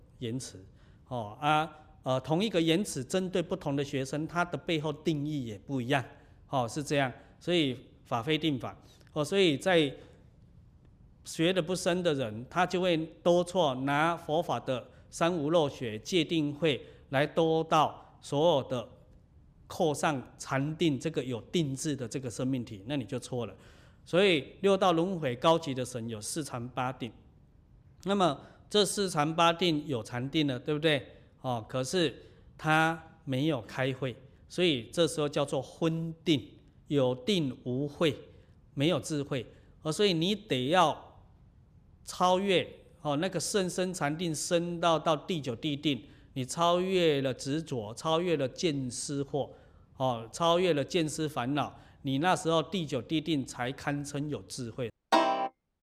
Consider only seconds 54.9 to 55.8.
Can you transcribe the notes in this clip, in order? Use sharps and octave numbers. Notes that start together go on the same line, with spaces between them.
D#3 G3 C4 E4 A#5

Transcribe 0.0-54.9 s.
言辞，哦啊呃，同一个言辞针对不同的学生，它的背后定义也不一样，哦是这样，所以法非定法，哦所以在学的不深的人，他就会多错，拿佛法的三无漏学戒定慧来多到所有的扣上禅定这个有定制的这个生命体，那你就错了。所以六道轮回高级的神有四禅八定，那么这四禅八定有禅定了，对不对？哦，可是他没有开会，所以这时候叫做昏定，有定无会，没有智慧。哦，所以你得要超越哦那个甚深禅定，升到到第九地定，你超越了执着，超越了见思惑，哦，超越了见思烦恼，你那时候第九地定才堪称有智慧。